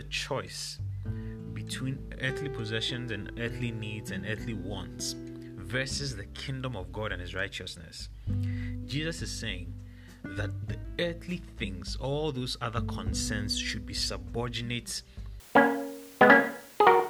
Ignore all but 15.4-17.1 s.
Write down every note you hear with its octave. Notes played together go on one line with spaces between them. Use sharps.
A#3 C#4
G#3 B3
A#3 C#4
G#4
F#4 A#4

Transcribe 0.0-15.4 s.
choice between earthly possessions and earthly needs and earthly wants, versus the kingdom of God and his righteousness. Jesus is saying that the earthly things, all those other concerns, should be subordinate